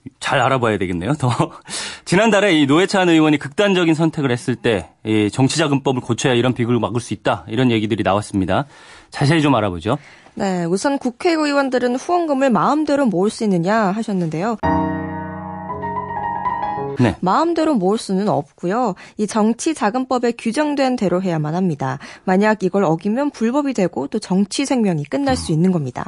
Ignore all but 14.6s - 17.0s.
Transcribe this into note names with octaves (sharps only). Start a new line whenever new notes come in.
F#2 D#3 A#5
F#2 C#3 B5
A#5
B5
A#5
G#5
A#5
G#5
B5
A#5
G#5
C#3